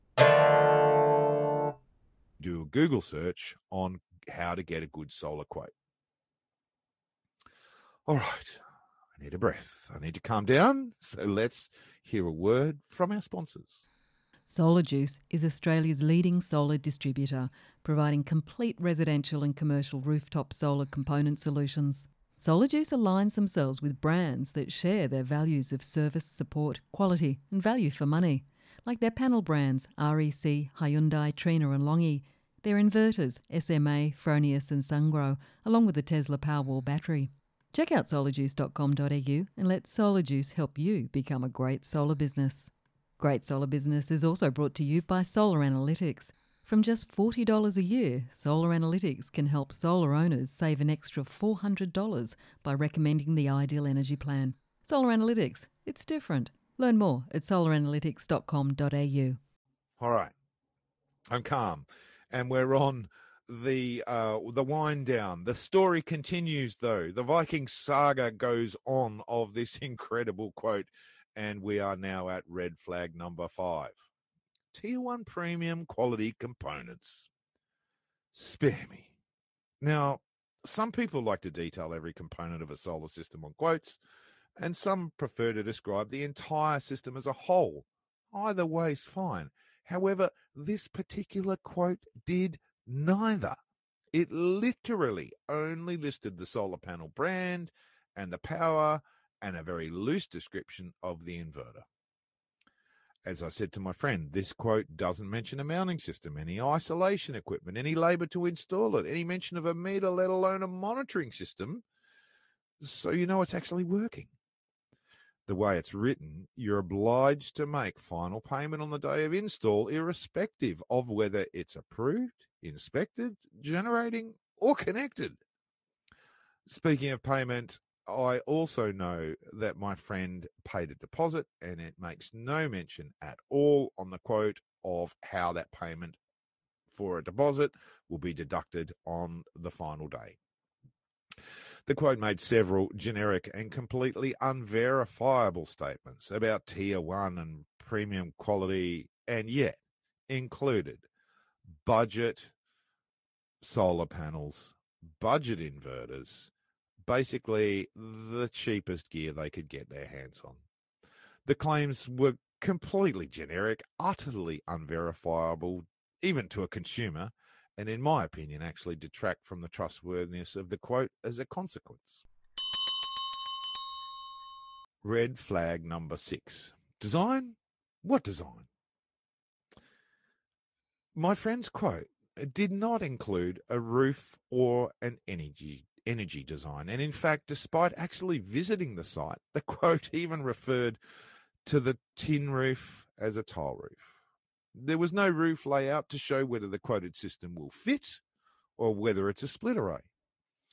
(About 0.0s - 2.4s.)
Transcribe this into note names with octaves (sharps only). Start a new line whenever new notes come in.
D3 D#3 F3 A3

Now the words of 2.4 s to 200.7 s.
do a Google search on how to get a good solar quote. All right, I need a breath. I need to calm down. So let's hear a word from our sponsors. Solar Juice is Australia's leading solar distributor, providing complete residential and commercial rooftop solar component solutions. Solar Juice aligns themselves with brands that share their values of service, support, quality, and value for money, like their panel brands REC, Hyundai, Trina, and Longi, their inverters SMA, Fronius, and Sungrow, along with the Tesla Powerwall battery. Check out solarjuice.com.au and let SolarJuice help you become a great solar business. Great Solar Business is also brought to you by Solar Analytics. From just $40 a year, Solar Analytics can help solar owners save an extra $400 by recommending the ideal energy plan. Solar Analytics, it's different. Learn more at solaranalytics.com.au. All right. I'm calm. And we're on the uh the wind down. The story continues though. The Viking saga goes on of this incredible quote and we are now at red flag number five. Tier 1 premium quality components. Spare me. Now, some people like to detail every component of a solar system on quotes, and some prefer to describe the entire system as a whole. Either way is fine. However, this particular quote did neither. It literally only listed the solar panel brand and the power and a very loose description of the inverter. As I said to my friend, this quote doesn't mention a mounting system, any isolation equipment, any labor to install it, any mention of a meter, let alone a monitoring system. So you know it's actually working. The way it's written, you're obliged to make final payment on the day of install, irrespective of whether it's approved, inspected, generating, or connected. Speaking of payment, I also know that my friend paid a deposit and it makes no mention at all on the quote of how that payment for a deposit will be deducted on the final day. The quote made several generic and completely unverifiable statements about tier one and premium quality, and yet included budget solar panels, budget inverters, basically the cheapest gear they could get their hands on. The claims were completely generic, utterly unverifiable, even to a consumer, and in my opinion, actually detract from the trustworthiness of the quote as a consequence. Red flag number six. Design? What design? My friend's quote did not include a roof or an energy energy design. And in fact, despite actually visiting the site, the quote even referred to the tin roof as a tile roof. There was no roof layout to show whether the quoted system will fit or whether it's a split array.